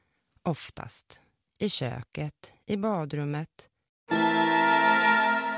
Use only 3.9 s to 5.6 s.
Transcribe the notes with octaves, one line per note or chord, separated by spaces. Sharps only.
E3 A3 C4 A#4 E5 A5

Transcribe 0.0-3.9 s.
oftast. I köket, i badrummet,